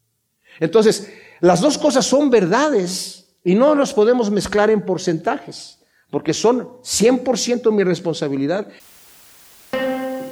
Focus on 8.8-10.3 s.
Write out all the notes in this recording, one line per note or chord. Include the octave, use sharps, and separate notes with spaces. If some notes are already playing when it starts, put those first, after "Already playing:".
C4